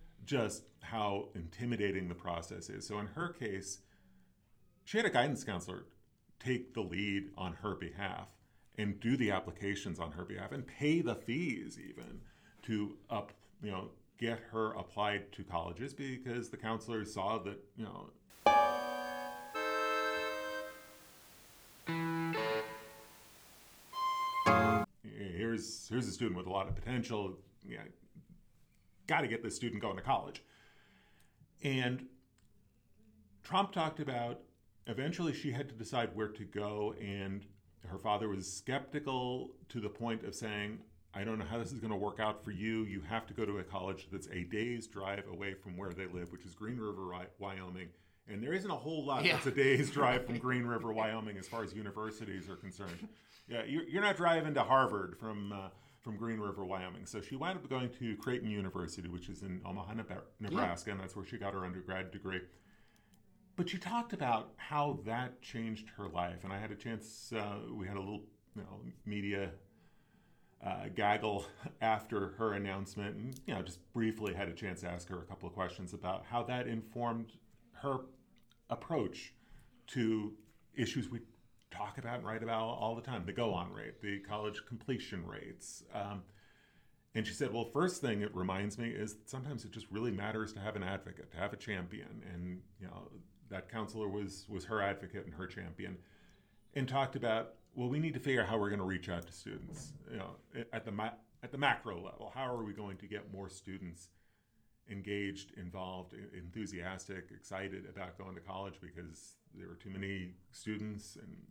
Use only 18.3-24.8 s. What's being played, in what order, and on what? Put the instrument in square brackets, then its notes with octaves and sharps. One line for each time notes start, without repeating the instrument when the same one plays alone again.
[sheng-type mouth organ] B3 C#5 G6 [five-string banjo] D5 [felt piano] G#5
[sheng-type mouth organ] D#4 C5 G6 [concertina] A4 E6
[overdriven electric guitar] E3
A4 C#5
[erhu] C6
[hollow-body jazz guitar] F#2 A2 [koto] G#4 C#5 [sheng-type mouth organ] F5 D#6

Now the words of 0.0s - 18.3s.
just how intimidating the process is. So in her case, she had a guidance counselor take the lead on her behalf and do the applications on her behalf and pay the fees even to up you know get her applied to colleges because the counselors saw that you know